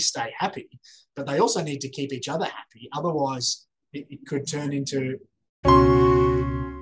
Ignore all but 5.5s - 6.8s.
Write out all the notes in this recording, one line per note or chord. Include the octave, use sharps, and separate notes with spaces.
C#2 B2 C#4 F#4 C6